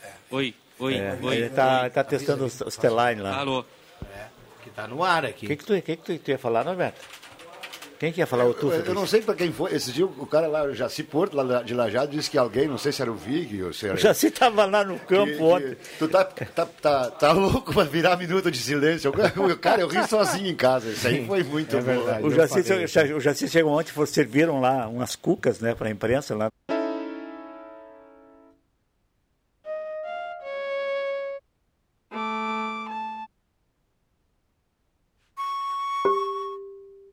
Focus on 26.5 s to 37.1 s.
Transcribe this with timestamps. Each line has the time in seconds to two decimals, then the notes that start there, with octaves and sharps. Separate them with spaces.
26.69 C#4 D#4 E4 A4 E5
29.65 D#5
30.05 F5
30.42 C#5
32.11 A3 D6
32.88 A5
35.37 C#6
36.05 G4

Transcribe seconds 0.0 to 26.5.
Oi, oi, É, oi. ele tá, oi. tá testando os, os T-Line lá. Alô. Que tá no ar O aqui. que, que, tu, que, que tu, tu ia falar, Norberto? Quem que ia falar? O tu, Eu, eu não sei para quem foi. Esse dia o cara lá, o Jaci Porto, lá de Lajado, disse que alguém, não sei se era o Vig ou se era. O Jaci tava lá no campo que- que- ontem. Tu tá, tá, tá, tá louco pra virar minuto de silêncio. Eu- Cara, eu ri sozinho em casa. Isso aí foi muito bom. O Jaci, o Jaci chegou ontem, serviram lá umas cucas né, para a imprensa lá